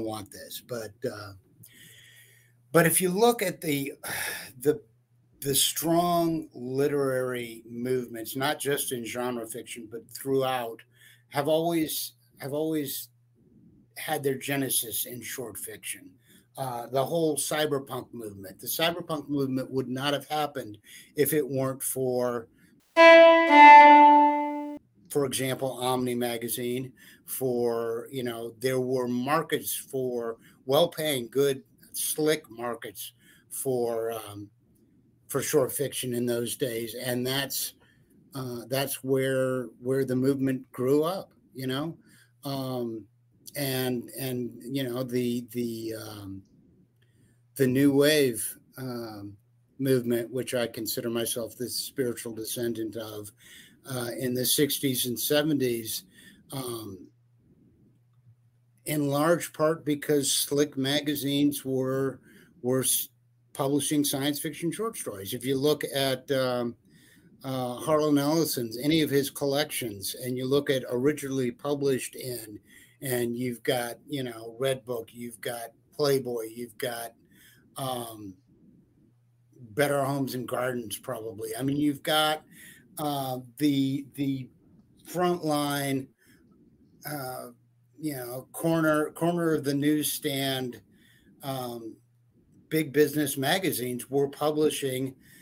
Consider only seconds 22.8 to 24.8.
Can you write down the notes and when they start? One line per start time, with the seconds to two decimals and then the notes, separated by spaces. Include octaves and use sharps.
22.97 E4
23.49 D4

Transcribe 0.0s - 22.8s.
want this. But uh, but if you look at the the the strong literary movements, not just in genre fiction but throughout, have always have always had their genesis in short fiction. Uh, the whole cyberpunk movement. The cyberpunk movement would not have happened if it weren't for,